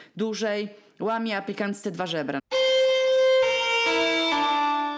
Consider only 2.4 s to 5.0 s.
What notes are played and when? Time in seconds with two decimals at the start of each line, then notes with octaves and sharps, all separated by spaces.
2.52 C5
3.42 A#4
3.86 E4
4.32 D4